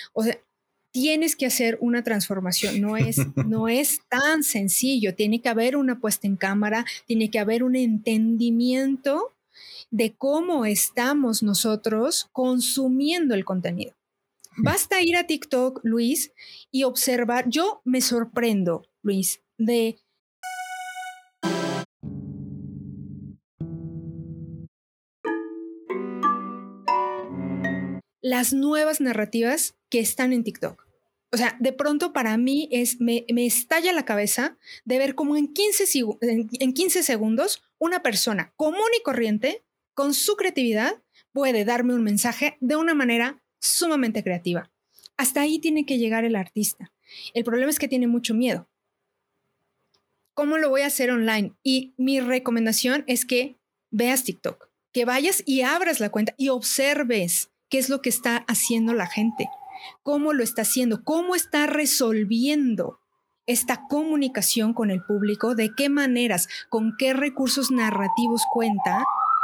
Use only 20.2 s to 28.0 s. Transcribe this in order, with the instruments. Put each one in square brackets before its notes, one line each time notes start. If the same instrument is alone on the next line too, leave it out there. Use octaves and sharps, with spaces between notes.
[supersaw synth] F#5
C#3 F3 G3 E4 G6
[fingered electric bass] D2 G2 C#3
G1 D#2 E3
[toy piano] D#4 E4 A4
[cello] G3 B3 [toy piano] F#4 G4
[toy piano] D#4 D6
[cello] F#4 D5 [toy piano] F#5 A#5 B5
[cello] F#2 C3
[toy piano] E5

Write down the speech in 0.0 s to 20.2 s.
o sea, tienes que hacer una transformación, no es, no es tan sencillo, tiene que haber una puesta en cámara, tiene que haber un entendimiento de cómo estamos nosotros consumiendo el contenido. Basta ir a TikTok, Luis, y observar. Yo me sorprendo, Luis, de